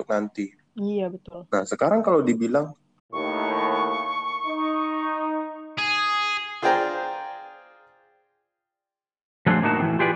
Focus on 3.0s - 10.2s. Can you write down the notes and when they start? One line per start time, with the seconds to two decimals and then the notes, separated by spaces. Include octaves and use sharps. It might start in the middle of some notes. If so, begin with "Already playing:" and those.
3.13 D#2 A2 C#6
4.47 D#4
5.78 G#4
6.62 F4 G#4 C5 D5 G5 A#5
9.46 F3 F#3 A3 D4 G#4 C5
9.63 A2 A#3 D#4 F#4 A5
9.80 A2 E3 C4
9.99 F4 G4 G#4 B4 D5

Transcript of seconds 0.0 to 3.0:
nanti. Iya betul. Nah, sekarang kalau dibilang